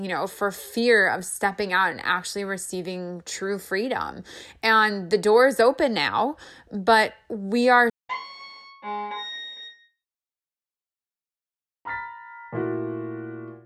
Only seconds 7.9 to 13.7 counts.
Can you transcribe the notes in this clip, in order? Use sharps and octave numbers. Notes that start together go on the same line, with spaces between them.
C#6
G#3
A#6
A#5 B5 F6 A6 B6
A#2 A3 E4 F#4